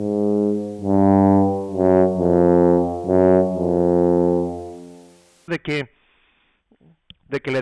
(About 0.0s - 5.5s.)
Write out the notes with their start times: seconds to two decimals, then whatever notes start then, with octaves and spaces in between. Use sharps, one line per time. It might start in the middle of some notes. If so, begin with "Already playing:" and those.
Already playing: G#2
0.82 G2
1.71 F#2
2.17 F2
3.07 F#2
3.53 F2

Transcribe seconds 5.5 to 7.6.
de que de que le